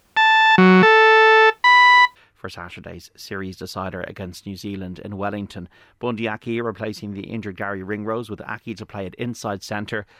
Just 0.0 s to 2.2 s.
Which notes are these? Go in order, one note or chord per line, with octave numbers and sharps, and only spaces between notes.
A5
F#3
A4
B5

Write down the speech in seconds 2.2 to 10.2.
for Saturday's series decider against New Zealand in Wellington. Bundee Aki replacing the injured Garry Ringrose with Aki to play at inside centre